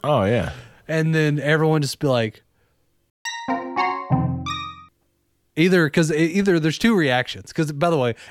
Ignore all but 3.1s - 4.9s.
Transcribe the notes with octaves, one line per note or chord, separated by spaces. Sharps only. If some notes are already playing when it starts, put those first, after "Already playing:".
A#5 A#6 B6
C4 F4 A#4
C#4 F#4 C#5 A#5 C6
F2 C3 D#3 C4
D6 D#6 A#6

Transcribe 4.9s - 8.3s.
either because either there's two reactions. Because by the way